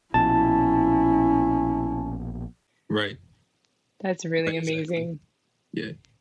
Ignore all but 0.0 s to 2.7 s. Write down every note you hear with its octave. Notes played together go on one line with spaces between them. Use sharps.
A#1 B2 C#4 E4 A5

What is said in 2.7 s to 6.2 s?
Right. That's really exactly. amazing. Yeah.